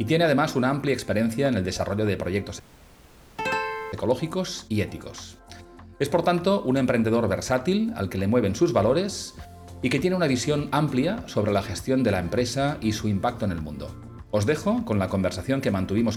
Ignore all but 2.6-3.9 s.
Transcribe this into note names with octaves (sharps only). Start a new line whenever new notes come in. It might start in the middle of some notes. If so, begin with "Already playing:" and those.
A4
C5
A4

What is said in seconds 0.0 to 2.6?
tiene además una amplia experiencia en el desarrollo de proyectos